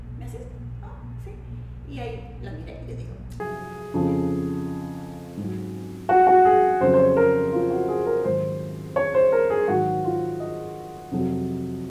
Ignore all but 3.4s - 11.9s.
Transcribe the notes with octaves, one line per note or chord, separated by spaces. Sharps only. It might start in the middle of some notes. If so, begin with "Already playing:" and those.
Already playing: F2 C3 F#3 G#4
F2 C#3 F3
G#2 F#3
F#4
F#4
G#4
F2 C#3 F#3 C5
C5
C#5
A#4
F4
F#4
G#4
A#4
G#2 D#3 F#3 C5
C#5
C5
A#4
G#4
G#2 D#3 F#3 F#4
F4
D#5
F2 C3 F#3